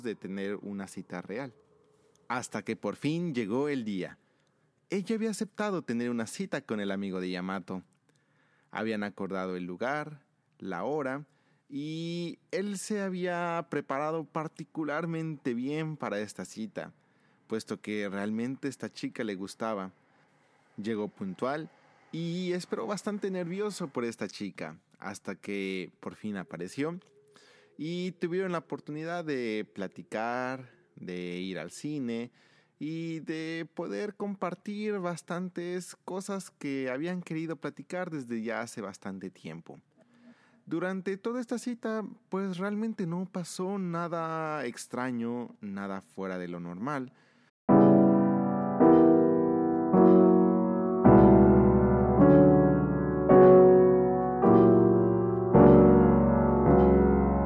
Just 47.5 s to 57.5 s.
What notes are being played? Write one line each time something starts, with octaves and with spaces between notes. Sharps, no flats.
C#3 G3 B3 E4
E3 B3 E4 G4 A#4
F#3 A#3 E4
C#2 B2 G3 B3 E4
D3 F#3 C#4
C#3 F#3 B3 F#4 C#5
A#2 F#3 A#3 E4 G4
C#2 C#3 F#3 A#3 D4
C#2 C#3 F#3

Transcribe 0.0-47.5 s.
de tener una cita real. Hasta que por fin llegó el día. Ella había aceptado tener una cita con el amigo de Yamato. Habían acordado el lugar, la hora, y él se había preparado particularmente bien para esta cita, puesto que realmente esta chica le gustaba. Llegó puntual y esperó bastante nervioso por esta chica, hasta que por fin apareció y tuvieron la oportunidad de platicar, de ir al cine y de poder compartir bastantes cosas que habían querido platicar desde ya hace bastante tiempo. Durante toda esta cita, pues realmente no pasó nada extraño, nada fuera de lo normal.